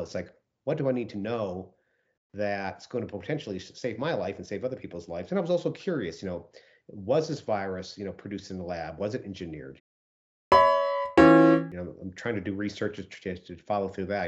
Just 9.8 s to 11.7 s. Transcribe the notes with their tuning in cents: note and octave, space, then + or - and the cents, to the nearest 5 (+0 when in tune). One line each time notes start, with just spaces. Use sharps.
C#5 +20 E5 -35 B5 +20
E3 -20 C#4 -30 F4 +0